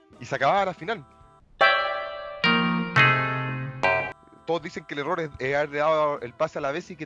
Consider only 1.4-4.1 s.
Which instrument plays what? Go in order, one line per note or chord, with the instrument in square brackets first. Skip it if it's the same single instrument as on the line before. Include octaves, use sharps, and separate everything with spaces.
[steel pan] C#5 E5 G5 [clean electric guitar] D5
[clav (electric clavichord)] D#3 A#4 [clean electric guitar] F3 A#3
[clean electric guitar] C3 [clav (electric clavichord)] A3 D#4 G#4
[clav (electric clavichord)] F#2 G4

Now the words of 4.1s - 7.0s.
Todos dicen que el error es, es haberle dado el pase a la Bessi que